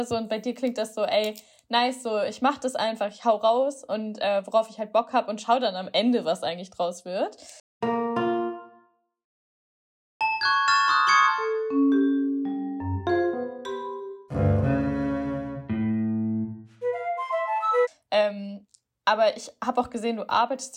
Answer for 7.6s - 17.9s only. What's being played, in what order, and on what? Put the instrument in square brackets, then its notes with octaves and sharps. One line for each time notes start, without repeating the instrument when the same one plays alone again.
[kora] A#3
F4
[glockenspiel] A5
C#6 F#6 G#6
C#6 F6 A6 E7
C6 D#6 F#6
C6 C#6 D#6 G#6 C#7
[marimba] A4
C#4
G4
G3
F#2
[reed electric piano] F4 [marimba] G#4 C5
[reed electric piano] B3
[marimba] G4 B5 C6
[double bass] D2 G2
C#3
[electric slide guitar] A2
[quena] B4
F5
C6
E5
A5
E6
B4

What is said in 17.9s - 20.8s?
Ähm, aber ich habe auch gesehen, du arbeitest